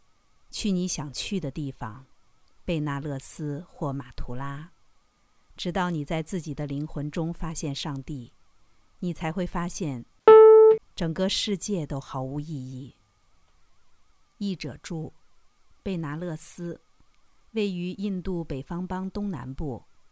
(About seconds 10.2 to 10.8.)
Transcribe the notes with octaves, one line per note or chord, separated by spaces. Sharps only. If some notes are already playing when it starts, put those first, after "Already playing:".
A4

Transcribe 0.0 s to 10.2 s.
去你想去的地方。”贝纳勒斯或马图拉，直到你在自己的灵魂中发现上帝，你才会发现